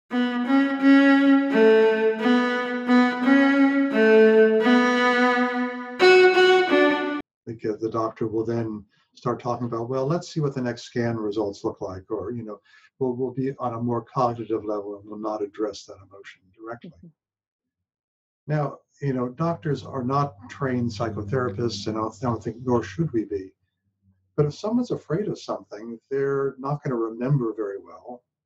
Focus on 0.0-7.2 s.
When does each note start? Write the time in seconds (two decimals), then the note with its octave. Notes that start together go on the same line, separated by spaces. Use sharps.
0.11 B3
0.46 C#4
0.81 C#4
1.51 A3
2.20 B3
2.88 B3
3.23 C#4
3.92 A3
4.62 B3
6.00 F#4
6.35 F#4
6.70 D4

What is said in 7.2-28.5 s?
Because the doctor will then start talking about, well, let's see what the next scan results look like, or you know, we'll, we'll be on a more cognitive level and will not address that emotion directly. Mm-hmm. Now, you know, doctors are not trained psychotherapists, and I don't think, nor should we be. But if someone's afraid of something, they're not going to remember very well.